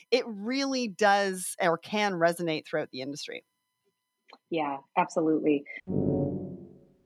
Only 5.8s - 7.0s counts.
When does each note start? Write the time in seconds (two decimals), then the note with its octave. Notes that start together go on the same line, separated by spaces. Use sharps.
5.88 G1 F2 C#3 F#3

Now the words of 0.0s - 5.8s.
it really does or can resonate throughout the industry. Yeah, absolutely.